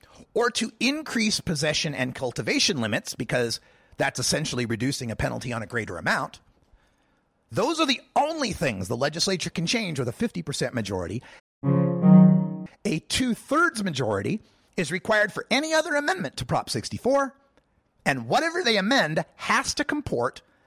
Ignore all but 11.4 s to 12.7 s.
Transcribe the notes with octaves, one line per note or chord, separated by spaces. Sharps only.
C#3 F3
D#3 F#3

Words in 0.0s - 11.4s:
or to increase possession and cultivation limits because that's essentially reducing a penalty on a greater amount. Those are the only things the legislature can change with a 50% majority.